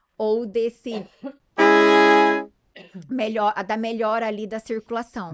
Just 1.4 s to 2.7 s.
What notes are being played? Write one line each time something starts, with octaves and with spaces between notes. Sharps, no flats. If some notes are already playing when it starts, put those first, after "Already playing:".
G#3 C#4 E4 G#4 G#5